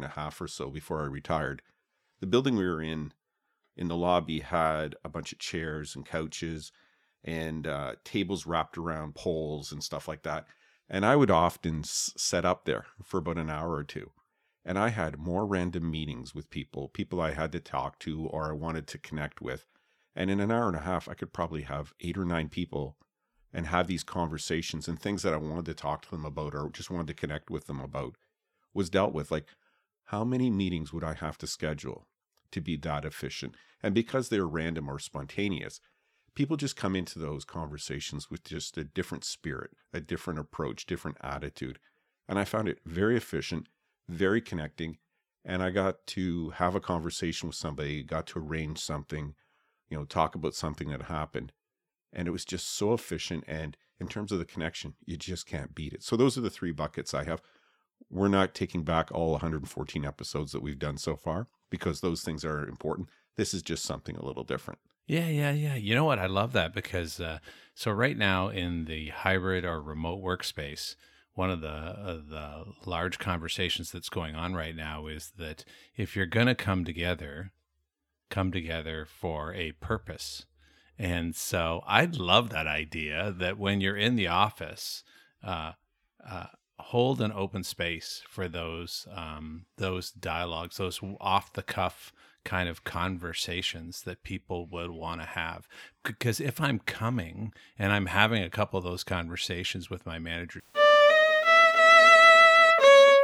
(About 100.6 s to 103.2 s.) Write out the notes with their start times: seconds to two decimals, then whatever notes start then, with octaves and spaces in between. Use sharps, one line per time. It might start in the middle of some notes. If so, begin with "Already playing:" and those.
100.77 D5
101.10 D#5
101.45 E5
101.78 E5
102.81 C#5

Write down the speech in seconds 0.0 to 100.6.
a half or so before I retired, the building we were in, in the lobby, had a bunch of chairs and couches and uh, tables wrapped around poles and stuff like that. And I would often s- set up there for about an hour or two. And I had more random meetings with people, people I had to talk to or I wanted to connect with. And in an hour and a half, I could probably have eight or nine people and have these conversations and things that I wanted to talk to them about or just wanted to connect with them about was dealt with. Like, how many meetings would I have to schedule to be that efficient? And because they're random or spontaneous, people just come into those conversations with just a different spirit, a different approach, different attitude. And I found it very efficient, very connecting. And I got to have a conversation with somebody, got to arrange something, you know, talk about something that happened and it was just so efficient. And in terms of the connection, you just can't beat it. So those are the three buckets I have. We're not taking back all 114 episodes that we've done so far because those things are important. This is just something a little different. Yeah, yeah, yeah. You know what? I love that because uh, so right now in the hybrid or remote workspace, one of the uh, the large conversations that's going on right now is that if you're going to come together, come together for a purpose and so I love that idea that when you're in the office, uh, uh, hold an open space for those um, those dialogues, those off the cuff kind of conversations that people would want to have. Because if I'm coming and I'm having a couple of those conversations with my manager,